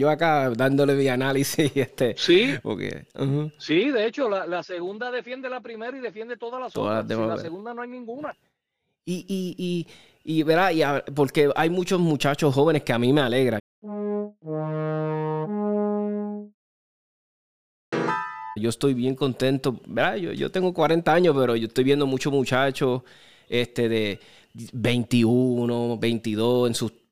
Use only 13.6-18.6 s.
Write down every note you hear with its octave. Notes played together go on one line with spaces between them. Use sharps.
G#3
D#3
G#3
C#3 E3 F3 A#3 G4
A5 B5 D#6 E6 G6 A6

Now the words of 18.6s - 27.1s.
Yo estoy bien contento, ¿verdad? Yo, yo tengo 40 años, pero yo estoy viendo muchos muchachos este, de 21, 22, en sus